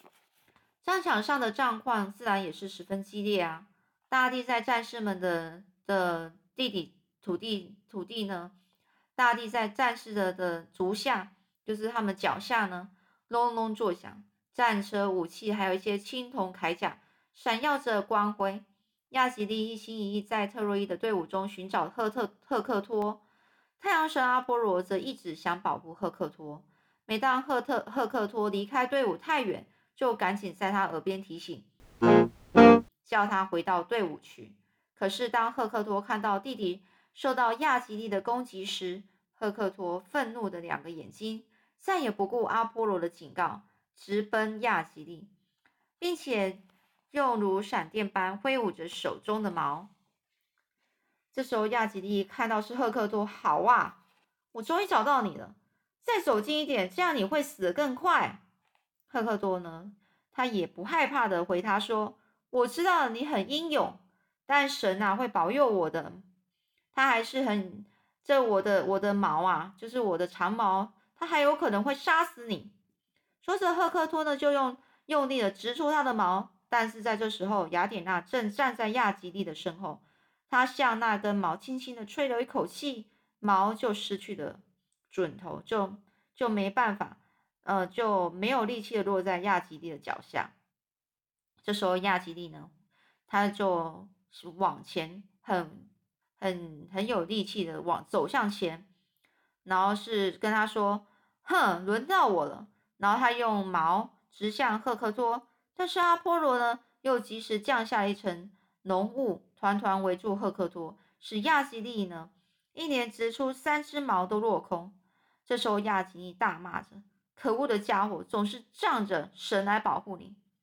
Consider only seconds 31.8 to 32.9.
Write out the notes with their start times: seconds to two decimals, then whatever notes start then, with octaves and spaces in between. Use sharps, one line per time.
32.02 A#2 F3 G#3
32.54 G2 F3 A#3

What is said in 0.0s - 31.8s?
战场上的战况自然也是十分激烈啊！大地在战士们的的地底土地土地呢，大地在战士的的足下，就是他们脚下呢，隆隆作响。战车、武器，还有一些青铜铠甲，闪耀着光辉。亚吉利一心一意在特洛伊的队伍中寻找赫特赫克托，太阳神阿波罗则一直想保护赫克托。每当赫特赫克托离开队伍太远，就赶紧在他耳边提醒，